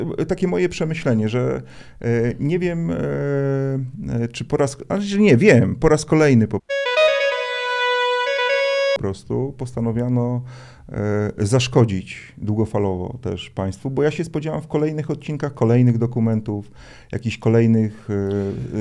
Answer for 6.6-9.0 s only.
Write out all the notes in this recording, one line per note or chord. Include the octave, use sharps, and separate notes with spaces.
C#5
B4
D#5
C#5
C#5
B4
C#5
B4
C#5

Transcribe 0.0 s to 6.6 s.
takie moje przemyślenie, że e, nie wiem, e, e, czy po raz, znaczy nie, wiem, po raz kolejny po